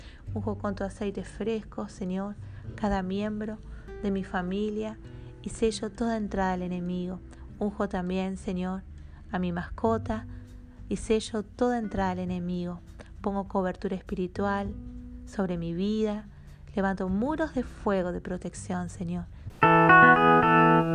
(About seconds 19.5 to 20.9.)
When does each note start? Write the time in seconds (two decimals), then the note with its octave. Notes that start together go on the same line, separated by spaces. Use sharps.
19.63 E3 A4
19.89 F#4
20.02 B3
20.16 G#4
20.42 E3 A4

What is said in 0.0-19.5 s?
Unjo con tu aceite fresco, Señor, cada miembro de mi familia y sello toda entrada al enemigo. Unjo también, Señor, a mi mascota y sello toda entrada al enemigo. Pongo cobertura espiritual sobre mi vida. Levanto muros de fuego de protección, Señor,